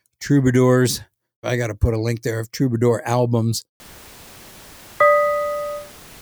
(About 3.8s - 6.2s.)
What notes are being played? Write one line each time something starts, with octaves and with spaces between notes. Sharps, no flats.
D5 D#6 B6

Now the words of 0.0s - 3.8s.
troubadours. I got to put a link there of troubadour albums.